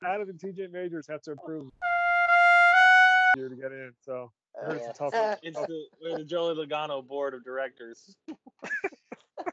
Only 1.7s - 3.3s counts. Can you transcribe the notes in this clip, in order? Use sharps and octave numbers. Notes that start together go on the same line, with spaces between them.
F5
F5
F#5